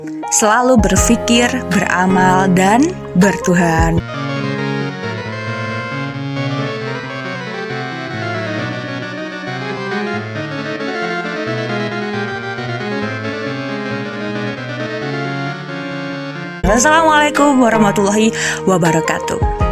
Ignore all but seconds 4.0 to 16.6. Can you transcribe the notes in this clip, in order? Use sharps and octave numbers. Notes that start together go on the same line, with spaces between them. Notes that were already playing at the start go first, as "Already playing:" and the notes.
Already playing: A#2
D#5
C#3 D5
C#5
G#3
C5
C#3 A#4
F#3
A2 A#4
B4
A2
C5
A#2
A#2
C#3
C#3
B2 C#5
D5
A3
C#5
C3
A#4
B4
C3
C#5
F#3 C#5
C5
B4
A3
G4
C3 F#4
E3
A2 F#4
F4
F#3 E4
D#4
B2 D4
D4
F#3
C#4
F#3 D4
D#4
F#3
D4
C3 F#4
G#4
G3
C5
G#3 F#4
F4
A2
D3 D#4
C#4
A3
D#4
A3 C#4
F#4
F4
F3 F#4
F4
A3 D4
D#4
B2 E4
E4
G#3 F4
E4
G#3 F4
F#4
A#2 G4
G4
A#2
G4
B2 F#4
F4
G#3 F#4
C#4
A2 C4
A3 C#4
D4
C3 C#4
G#3
C4
A#2 C#4
D4
G#3
D#4
B2 D4
C#4
B2 C4
D4
A3 D#4
D#4
C#3 F#4
F4
F#3
D3
F3 C#4
D3
D3
F3